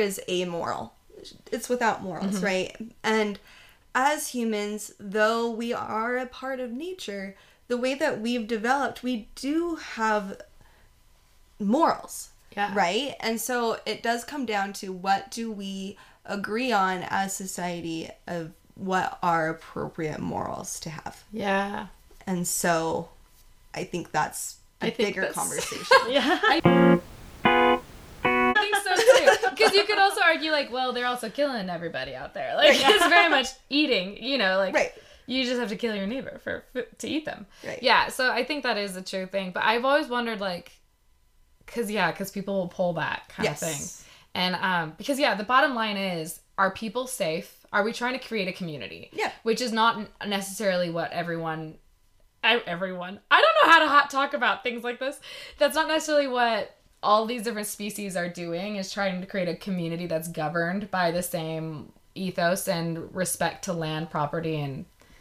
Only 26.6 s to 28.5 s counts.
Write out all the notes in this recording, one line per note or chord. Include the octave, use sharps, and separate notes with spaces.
F3 A#3 C#4
B3 F4 G#4 B4
B3 F#4 B4